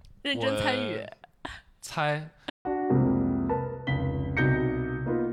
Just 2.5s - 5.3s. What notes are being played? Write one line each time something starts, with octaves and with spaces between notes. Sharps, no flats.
D4 F#4
C2 F2 C3 G3 G#3 A#3
A#4 B4 A5
F1 C#2 B6 G7
C2 B2 D#4 G6 A#6 C#7
A#3 B3 D#4 F4 B4